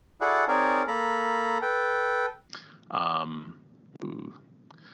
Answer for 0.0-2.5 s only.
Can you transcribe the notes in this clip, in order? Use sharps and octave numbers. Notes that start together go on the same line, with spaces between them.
E4 F#4 G#4 A4 D5 F#5
C4 D#4 G#4 A#4 C#5 D5
A#3 A4 A#5 B5
A4 B4 G5